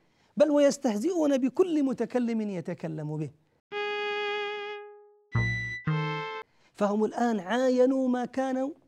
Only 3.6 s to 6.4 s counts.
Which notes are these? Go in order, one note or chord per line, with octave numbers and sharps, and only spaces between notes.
G#4
B1 A#2 B6
D#3 A4 C5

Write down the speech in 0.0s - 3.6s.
بل ويستهزئون بكل متكلم يتكلم به.